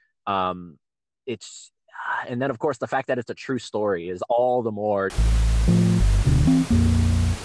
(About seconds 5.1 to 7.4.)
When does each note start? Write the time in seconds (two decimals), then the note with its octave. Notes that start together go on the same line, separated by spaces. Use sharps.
5.18 A1
5.68 A2 F3
6.00 G1
6.25 D1 D2 B2 D3
6.45 E3 C4
6.70 A#1 F2 A#3